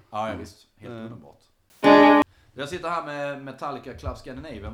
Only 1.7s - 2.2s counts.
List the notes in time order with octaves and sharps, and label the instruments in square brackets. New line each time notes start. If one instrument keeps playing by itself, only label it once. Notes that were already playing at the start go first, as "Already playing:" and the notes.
[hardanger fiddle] G#3 [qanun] D4